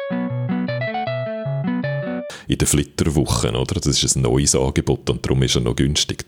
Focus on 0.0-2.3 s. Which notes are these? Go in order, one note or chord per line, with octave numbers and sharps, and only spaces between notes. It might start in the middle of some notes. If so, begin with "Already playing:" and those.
Already playing: C#5
F#3 B3
B2
F#3 B3
B2 D5
E5
A3
F#5
B2 E5
A3
C#3
F#3 B3
C#3 D5
F#3 B3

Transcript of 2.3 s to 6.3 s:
in den Flitterwochen, oder? Das ist ein neues Angebot und darum ist er noch günstig.